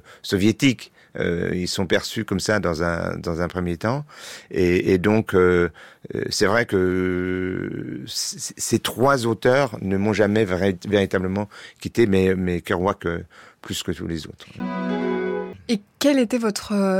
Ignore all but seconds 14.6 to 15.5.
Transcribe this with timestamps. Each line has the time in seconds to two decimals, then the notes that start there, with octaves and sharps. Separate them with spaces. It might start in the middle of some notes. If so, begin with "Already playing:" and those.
Already playing: F#3 B3 E4 B4
14.89 G#4
15.01 F#4
15.08 G#4
15.26 B4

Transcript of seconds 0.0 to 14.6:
soviétiques. Euh, ils sont perçus comme ça dans un dans un premier temps, et, et donc euh, c'est vrai que ces trois auteurs ne m'ont jamais véritablement quitté, mais mais Kerouac euh, plus que tous les autres.